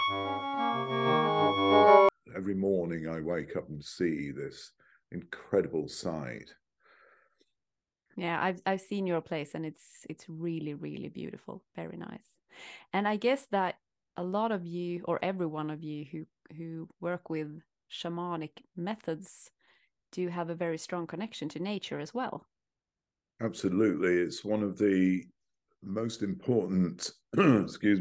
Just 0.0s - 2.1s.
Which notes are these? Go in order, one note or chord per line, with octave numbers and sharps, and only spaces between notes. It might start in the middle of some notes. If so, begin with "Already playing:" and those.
Already playing: C#6
G2
C#4
C#4
A#3 C#6
C3
A#3
D#3
G#3
G2
G2
G#3
G3 C#6